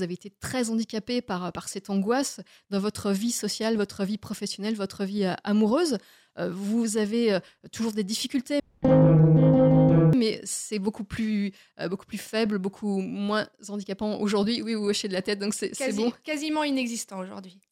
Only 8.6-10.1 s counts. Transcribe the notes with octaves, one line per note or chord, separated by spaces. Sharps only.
D#3 C4
E3
E3
C4
D#3 C4
C4
E3